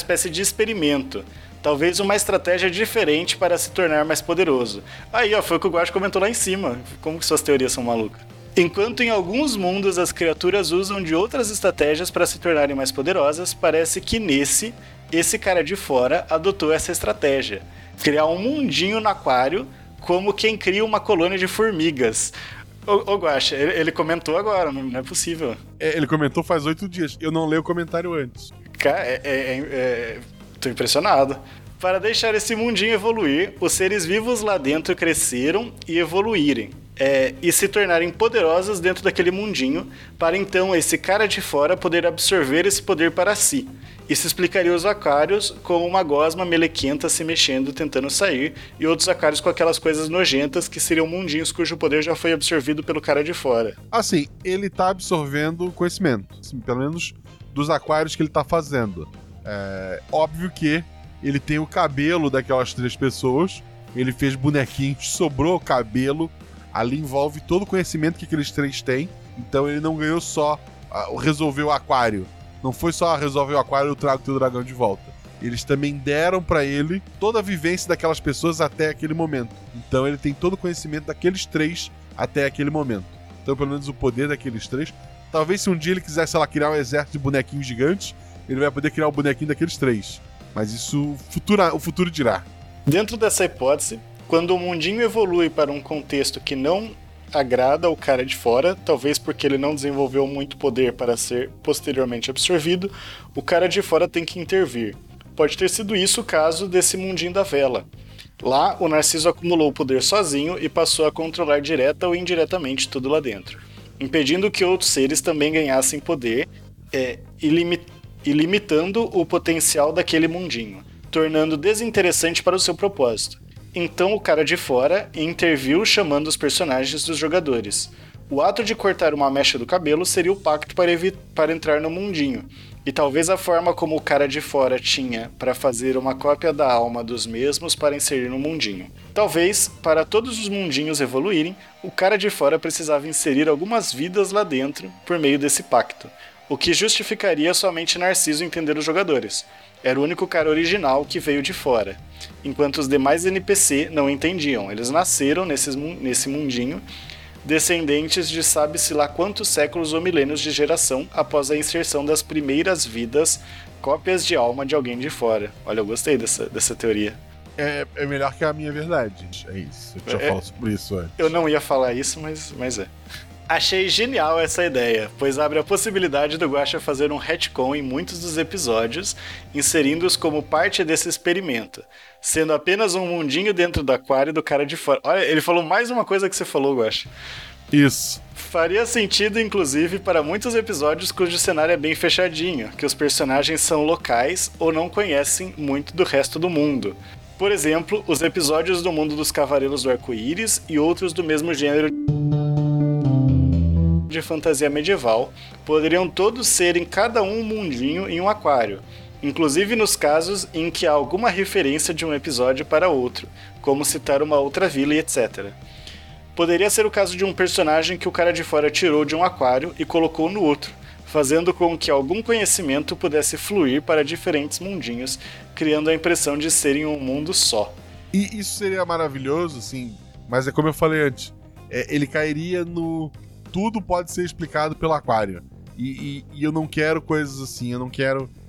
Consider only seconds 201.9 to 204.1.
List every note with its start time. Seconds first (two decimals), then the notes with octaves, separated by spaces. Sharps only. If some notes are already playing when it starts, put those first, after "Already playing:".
Already playing: D4
202.08 D3
202.31 D3
202.57 D3
202.80 D4
203.04 C3
203.28 E2
203.52 E2
203.76 E3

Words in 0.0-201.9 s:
espécie de experimento. Talvez uma estratégia diferente para se tornar mais poderoso. Aí, ó, foi o que o Guacho comentou lá em cima. Como que suas teorias são malucas? Enquanto em alguns mundos as criaturas usam de outras estratégias para se tornarem mais poderosas, parece que nesse, esse cara de fora adotou essa estratégia. Criar um mundinho no aquário como quem cria uma colônia de formigas. Ô, ô Guaxa, ele, ele, comentou agora, não é possível. É, ele comentou faz oito dias. Eu não leio o comentário antes. Cara, é, é, é, é, tô impressionado. Para deixar esse mundinho evoluir, os seres vivos lá dentro cresceram e evoluírem. É, e se tornarem poderosos dentro daquele mundinho, para então esse cara de fora poder absorver esse poder para si. Isso explicaria os aquários com uma gosma melequenta se mexendo tentando sair, e outros aquários com aquelas coisas nojentas que seriam mundinhos cujo poder já foi absorvido pelo cara de fora. Assim, ele tá absorvendo conhecimento, assim, pelo menos dos aquários que ele tá fazendo. É óbvio que ele tem o cabelo daquelas três pessoas, ele fez bonequinhos, sobrou cabelo, ali envolve todo o conhecimento que aqueles três têm, então ele não ganhou só resolver o aquário não foi só resolver o aquário e trago teu dragão de volta. Eles também deram para ele toda a vivência daquelas pessoas até aquele momento. Então ele tem todo o conhecimento daqueles três até aquele momento. Então, pelo menos o poder daqueles três. Talvez se um dia ele quisesse, sei lá, criar um exército de bonequinhos gigantes, ele vai poder criar o um bonequinho daqueles três. Mas isso futura, o futuro dirá. Dentro dessa hipótese, quando o mundinho evolui para um contexto que não agrada ao cara de fora, talvez porque ele não desenvolveu muito poder para ser posteriormente absorvido, o cara de fora tem que intervir. Pode ter sido isso o caso desse mundinho da vela. Lá, o Narciso acumulou o poder sozinho e passou a controlar direta ou indiretamente tudo lá dentro, impedindo que outros seres também ganhassem poder é, e, limi e limitando o potencial daquele mundinho, tornando desinteressante para o seu propósito. Então o cara de fora interviu chamando os personagens dos jogadores. O ato de cortar uma mecha do cabelo seria o pacto para, para entrar no mundinho. E talvez a forma como o cara de fora tinha para fazer uma cópia da alma dos mesmos para inserir no mundinho. Talvez, para todos os mundinhos evoluírem, o cara de fora precisava inserir algumas vidas lá dentro por meio desse pacto, o que justificaria somente Narciso entender os jogadores. Era o único cara original que veio de fora, enquanto os demais NPC não entendiam. Eles nasceram nesses, nesse mundinho, descendentes de sabe-se lá quantos séculos ou milênios de geração após a inserção das primeiras vidas, cópias de alma de alguém de fora. Olha, eu gostei dessa, dessa teoria. É, é melhor que a minha verdade. É isso. Eu já é, falo sobre isso antes. Eu não ia falar isso, mas, mas é. Achei genial essa ideia, pois abre a possibilidade do Guaxa fazer um retcon em muitos dos episódios, inserindo-os como parte desse experimento, sendo apenas um mundinho dentro do aquário do cara de fora. Olha, ele falou mais uma coisa que você falou, Guaxa. Isso. Faria sentido, inclusive, para muitos episódios cujo cenário é bem fechadinho, que os personagens são locais ou não conhecem muito do resto do mundo. Por exemplo, os episódios do mundo dos Cavaleiros do Arco-Íris e outros do mesmo gênero